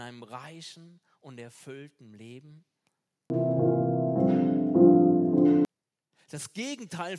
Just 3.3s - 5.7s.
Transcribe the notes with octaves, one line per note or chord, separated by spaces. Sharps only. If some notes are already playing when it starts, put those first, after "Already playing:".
Already playing: C3 E3 A#3 F4
C3 E3 A#3 F4
G2 D3 F3 C4 F4
G2 D3 F3 C4 F4
D3 F3 C4